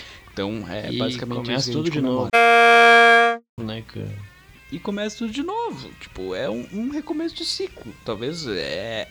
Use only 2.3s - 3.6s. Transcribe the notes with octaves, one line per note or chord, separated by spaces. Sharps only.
A#3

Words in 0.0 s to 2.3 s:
Então, é e basicamente começa tudo de comemora.